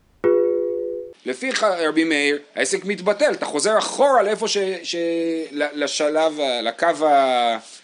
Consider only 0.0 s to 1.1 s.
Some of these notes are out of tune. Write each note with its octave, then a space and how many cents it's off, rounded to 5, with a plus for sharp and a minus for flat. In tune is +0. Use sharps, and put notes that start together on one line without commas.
F4 +15 G#4 -30 B4 +0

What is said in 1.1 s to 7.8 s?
לפי רבי מאיר, העסק מתבטל, אתה חוזר אחורה לאיפה ש... ש... לשלב, לקו ה...